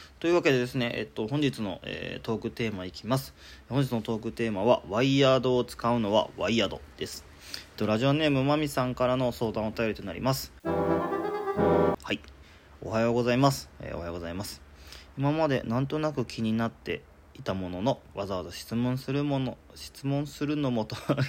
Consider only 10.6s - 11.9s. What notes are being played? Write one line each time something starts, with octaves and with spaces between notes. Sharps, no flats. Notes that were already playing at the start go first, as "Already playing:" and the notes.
F2 E3 G3 E4
C#4
E4
F4
G4
G#4
G#4
G4
F2 C#3 E3 G3 G#3
A#3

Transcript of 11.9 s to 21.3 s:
はい。おはようございます。えー、おはようございます。今までなんとなく気になっていたものの、わざわざ質問するもの、質問するのもと、